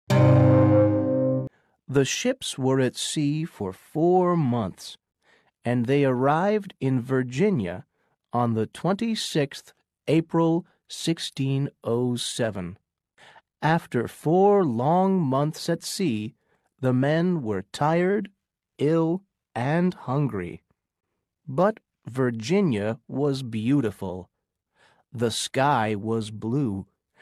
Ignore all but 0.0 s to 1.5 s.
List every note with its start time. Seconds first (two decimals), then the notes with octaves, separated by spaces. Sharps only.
0.10 G#2 C3 G3